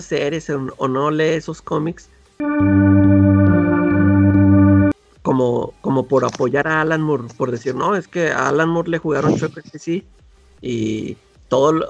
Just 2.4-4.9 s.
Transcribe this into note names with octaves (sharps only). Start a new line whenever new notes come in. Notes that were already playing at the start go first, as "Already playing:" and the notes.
Already playing: D4
G2
G2
F3
G2
G2 D4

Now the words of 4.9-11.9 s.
como, como por apoyar a Alan Moore, por decir, no, es que a Alan Moore le jugaron Chuck sí y todo,